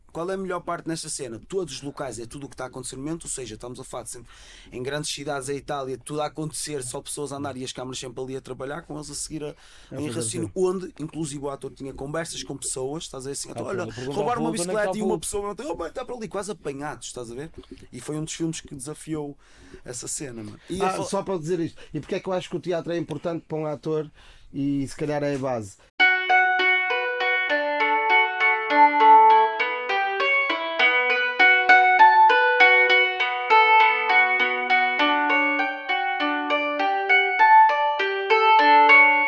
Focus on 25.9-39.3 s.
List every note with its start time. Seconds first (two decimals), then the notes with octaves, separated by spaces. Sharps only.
26.00 F#4
26.29 F#5
26.59 F#4
26.90 B4
27.20 F#4
27.50 D4
27.80 A3
28.10 F#4
28.40 A3
28.70 D4
29.00 A3
29.30 E4
29.60 B3
29.89 G4
30.20 C#5
30.50 E4
30.79 B3
31.10 B4
31.39 F#4
31.69 F#5
31.99 A5
32.30 B4
32.60 F#4
32.90 F#4
33.20 B3
33.50 A4
33.80 B3
34.09 F#4
34.39 B3
34.70 F#4
34.99 D4
35.30 C#5
35.59 G5
35.89 F#4
36.20 D4
36.50 D5
36.79 G4
37.09 F#5
37.39 A5
37.69 D5
37.99 G4
38.30 A4
38.59 D4
38.89 C#5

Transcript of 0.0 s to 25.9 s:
Qual é a melhor parte nesta cena? Todos os locais é tudo o que está a acontecer no momento, ou seja, estamos a falar de sempre em grandes cidades da Itália, tudo a acontecer, só pessoas a andar e as câmaras sempre ali a trabalhar, com eles a seguir a, em raciocínio, onde inclusive o ator tinha conversas com pessoas, estás a ver assim, então, olha, pronto, pergunta roubar ao uma é bicicleta e uma pessoa oh, está para ali, quase apanhados, estás a ver? E foi um dos filmes que desafiou essa cena, mano. E Ah, fal- só para dizer isto. E porque é que eu acho que o teatro é importante para um ator e se calhar é a base?